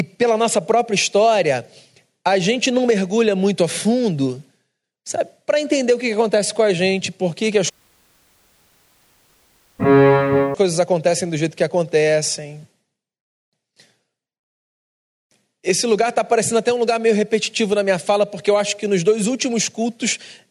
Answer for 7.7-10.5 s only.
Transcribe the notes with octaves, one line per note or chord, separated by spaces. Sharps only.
C#3